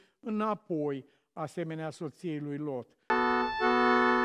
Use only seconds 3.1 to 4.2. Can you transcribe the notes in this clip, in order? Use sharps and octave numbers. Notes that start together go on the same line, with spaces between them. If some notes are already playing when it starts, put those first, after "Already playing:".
Already playing: B3 F#4 A4 A5
B3 F#4 A4